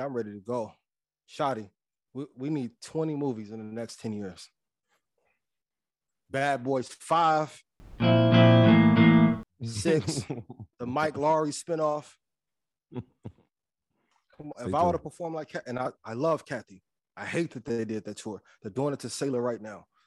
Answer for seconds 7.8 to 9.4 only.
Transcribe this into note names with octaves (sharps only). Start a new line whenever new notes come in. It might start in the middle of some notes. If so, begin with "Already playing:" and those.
A#2 F3 C4 E4
A#2 F3 C4 E4
A2 E3 A#3
A2 E3 A#3